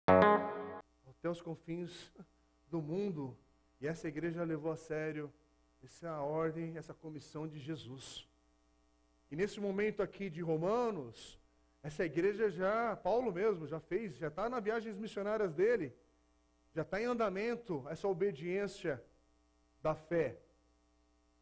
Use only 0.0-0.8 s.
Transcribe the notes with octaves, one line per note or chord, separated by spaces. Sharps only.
F#2 F#3
G#3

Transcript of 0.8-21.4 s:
até os confins do mundo. E essa igreja levou a sério essa ordem, essa comissão de Jesus. E nesse momento aqui de Romanos, essa igreja já, Paulo mesmo, já fez, já está nas viagens missionárias dele, já está em andamento essa obediência da fé.